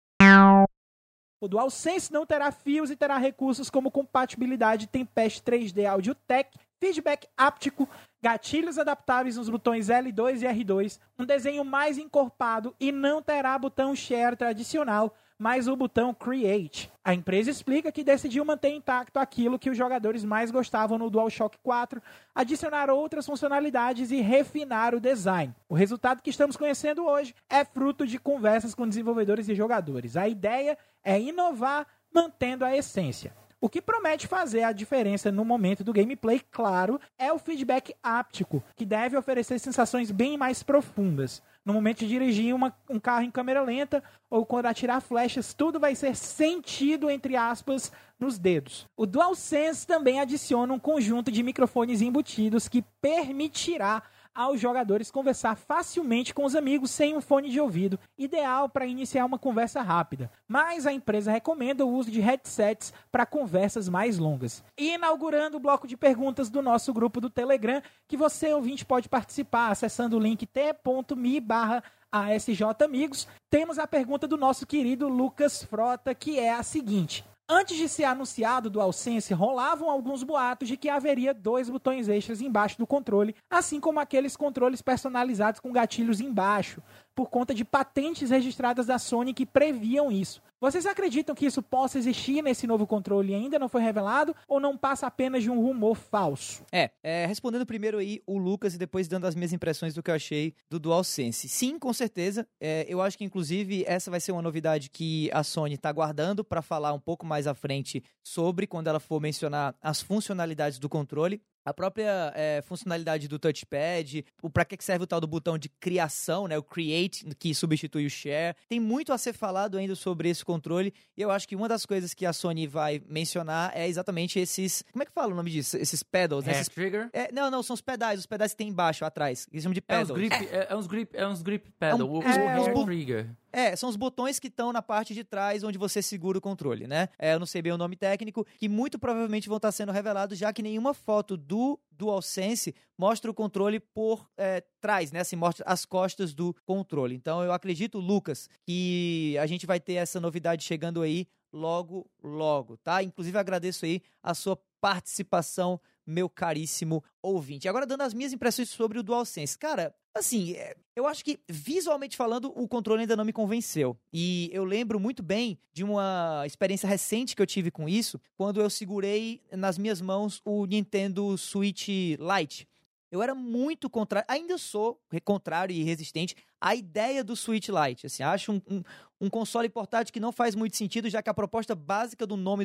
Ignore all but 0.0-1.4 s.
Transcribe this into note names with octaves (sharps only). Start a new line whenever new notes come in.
G3